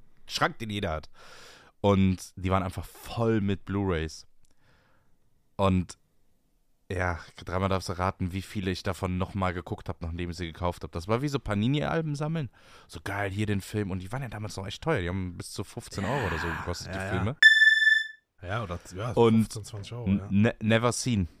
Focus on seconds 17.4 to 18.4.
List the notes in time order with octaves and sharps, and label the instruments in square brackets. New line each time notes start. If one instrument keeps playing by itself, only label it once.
[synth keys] A6